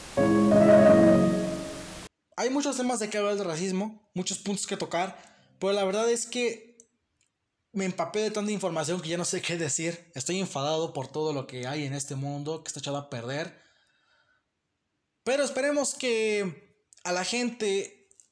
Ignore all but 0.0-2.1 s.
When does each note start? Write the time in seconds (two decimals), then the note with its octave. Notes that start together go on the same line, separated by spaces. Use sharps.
0.17 C#2 C#3 E3 C#5
0.51 C#2 C#3 E3 D#5
0.61 E5
0.68 D#5
0.77 C#5
0.86 F#1 F#2 E3 D#5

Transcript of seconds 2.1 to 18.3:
Hay muchos temas de que hablar del racismo, muchos puntos que tocar, pero la verdad es que me empapé de tanta información que ya no sé qué decir. Estoy enfadado por todo lo que hay en este mundo que está echado a perder. Pero esperemos que a la gente,